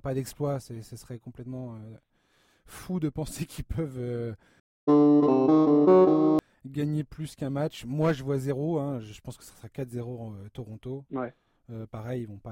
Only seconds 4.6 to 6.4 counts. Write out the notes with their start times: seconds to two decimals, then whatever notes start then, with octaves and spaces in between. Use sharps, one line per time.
4.88 D3
5.22 D3
5.27 C3
5.48 D#3
5.67 D3
5.86 F#3
6.07 D#3